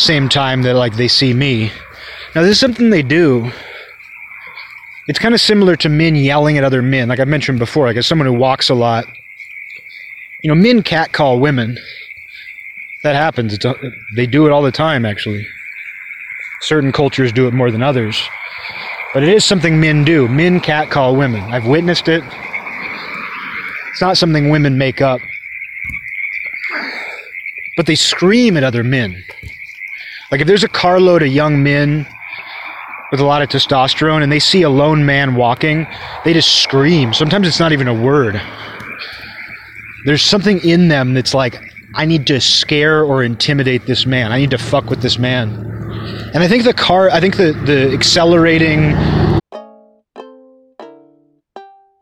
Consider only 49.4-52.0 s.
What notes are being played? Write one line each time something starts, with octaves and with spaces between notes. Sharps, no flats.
A3 C#4 D#5
C4 A4 C5
D3 E4 A#4
G4